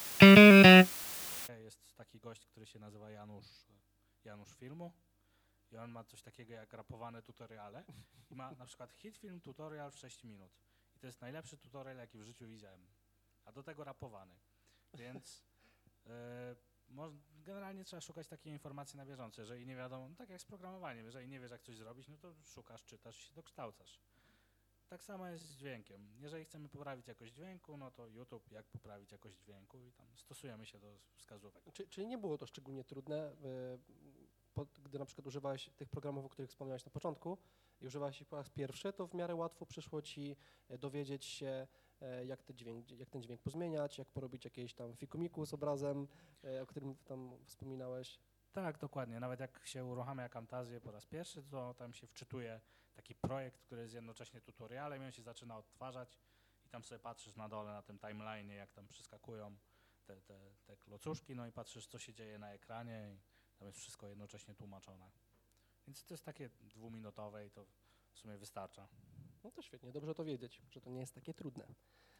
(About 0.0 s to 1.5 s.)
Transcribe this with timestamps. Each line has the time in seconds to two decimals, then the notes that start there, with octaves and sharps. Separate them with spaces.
0.22 G3
0.37 G#3
0.50 G3
0.64 F#3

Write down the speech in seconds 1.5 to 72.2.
Jest taki gość, który się nazywa Janusz, Janusz Filmu i on ma coś takiego jak rapowane tutoriale i ma na przykład hit film tutorial w 6 minut. I to jest najlepszy tutorial, jaki w życiu widziałem. A do tego rapowany. Więc e, generalnie trzeba szukać takiej informacji na bieżąco. Jeżeli nie wiadomo, no tak jak z programowaniem, jeżeli nie wiesz jak coś zrobić, no to szukasz, czytasz się dokształcasz. Tak samo jest z dźwiękiem. Jeżeli chcemy poprawić jakość dźwięku, no to YouTube, jak poprawić jakość dźwięku i tam stosujemy się do wskazówek. Czy, czyli nie było to szczególnie trudne, pod, gdy na przykład używałeś tych programów, o których wspomniałeś na początku i używałeś ich po raz pierwszy, to w miarę łatwo przyszło ci e, dowiedzieć się, e, jak, te dźwięk, jak ten dźwięk pozmieniać, jak porobić jakieś tam fikumiku z obrazem, e, o którym tam wspominałeś. Tak, dokładnie. Nawet jak się uruchamia Camtasię po raz pierwszy, to tam się wczytuje taki projekt, który jest jednocześnie tutorialem i on się zaczyna odtwarzać i tam sobie patrzysz na dole na tym timeline, jak tam przeskakują te, te, te klocuszki, no i patrzysz, co się dzieje na ekranie i tam jest wszystko jednocześnie tłumaczone. Więc to jest takie dwuminutowe i to w sumie wystarcza. No to świetnie, dobrze to wiedzieć, że to nie jest takie trudne.